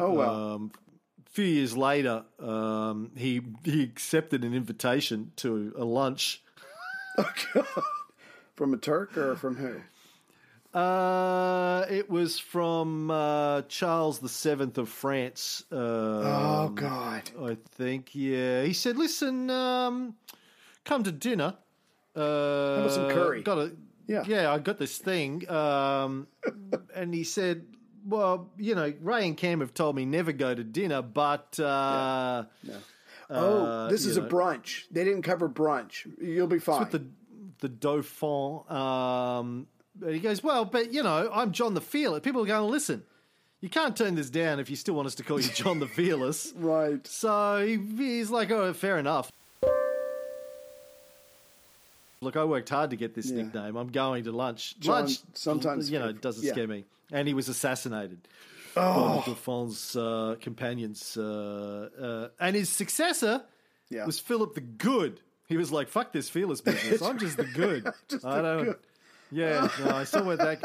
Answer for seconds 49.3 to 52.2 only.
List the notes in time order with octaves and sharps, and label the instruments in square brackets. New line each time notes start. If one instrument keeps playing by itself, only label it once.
[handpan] C5 D5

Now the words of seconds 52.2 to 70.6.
Look, I worked hard to get this Yeah. nickname. I'm going to lunch. John lunch, sometimes you know, doesn't yeah. scare me. And he was assassinated Oh. Dauphin's uh, companions. Uh, uh, and his successor Yeah. was Philip the Good. He was like, fuck this fearless business. I'm just the good. Just I the don't. good. Yeah, no, I saw where that.